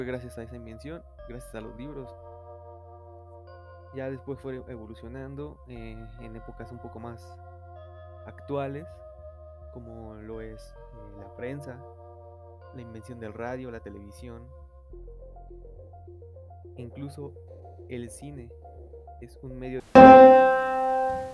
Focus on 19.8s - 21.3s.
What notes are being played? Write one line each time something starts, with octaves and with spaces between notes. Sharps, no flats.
C4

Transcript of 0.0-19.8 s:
gracias a esa invención, gracias a los libros. Ya después fue evolucionando eh, en épocas un poco más actuales, como lo es eh, la prensa, la invención del radio, la televisión, incluso el cine es un medio